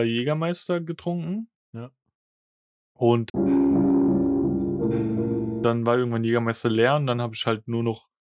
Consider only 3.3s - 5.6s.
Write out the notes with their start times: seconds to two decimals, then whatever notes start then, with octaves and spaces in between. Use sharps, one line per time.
3.34 C#2 C#3 G3 C#4 F4
3.71 C#2 C#3 G3 C#4 F4
4.07 C#2 C#3 G3 C#4 F4
4.43 C#2 C#3 G3 C#4 F4
4.79 A#2 A3 E4 A#4
5.15 A#2 A3 E4 A#4